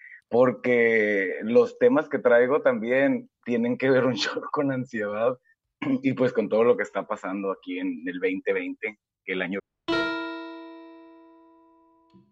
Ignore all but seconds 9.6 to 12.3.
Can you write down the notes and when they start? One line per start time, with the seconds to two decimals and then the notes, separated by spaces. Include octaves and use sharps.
9.88 E4 A#4